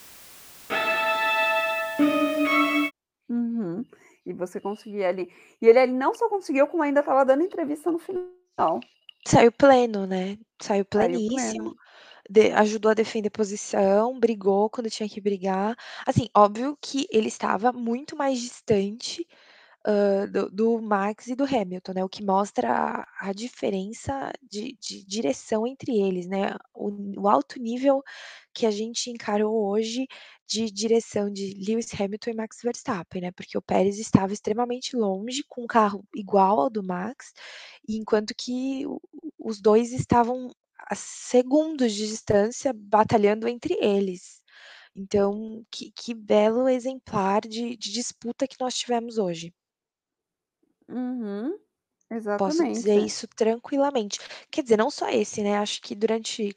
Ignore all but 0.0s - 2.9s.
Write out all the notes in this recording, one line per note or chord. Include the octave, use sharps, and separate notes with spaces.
E5 A5
D4 D#5
E5 C#6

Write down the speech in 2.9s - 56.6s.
Uhum. E você conseguir ali e ele ele não só conseguiu, como ainda estava dando entrevista no final. Saiu pleno, né, saiu Saiu pleníssimo, pleno. de ajudou a defender posição, brigou quando tinha que brigar. Assim, óbvio que ele estava muito mais distante, do do Max e do Hamilton, né, o que mostra a a diferença de de direção entre eles, né, o o alto nível que a gente encarou hoje de direção de Lewis Hamilton e Max Verstappen, né, porque o Pérez estava extremamente longe, com um carro igual ao do Max, enquanto que os 2 estavam a segundos de distância, batalhando entre eles. Então, que que belo exemplar de de disputa que nós tivemos hoje. Uhum. Posso dizer Exatamente. isso tranquilamente. Quer dizer, não só esse, né, acho que durante